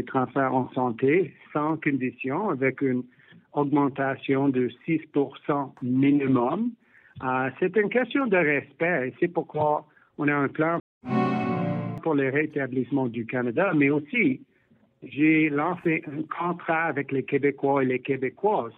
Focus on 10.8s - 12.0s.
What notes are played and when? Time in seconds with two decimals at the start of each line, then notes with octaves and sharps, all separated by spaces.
11.05 C3 F#3 A3 C#4 D4 F#4
11.44 A#2 D3 F3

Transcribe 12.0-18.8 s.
pour le rétablissement du Canada, mais aussi j'ai lancé un contrat avec les Québécois et les Québécoises